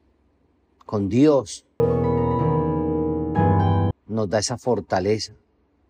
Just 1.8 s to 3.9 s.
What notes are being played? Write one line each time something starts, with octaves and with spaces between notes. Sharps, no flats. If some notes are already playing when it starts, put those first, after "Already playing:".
Already playing: E2 B2 A#3 C#4 D#6
C#6
B5
A#5
B5
E2 D#3 A#3
G2 E3 G#3 B3 G#5
G5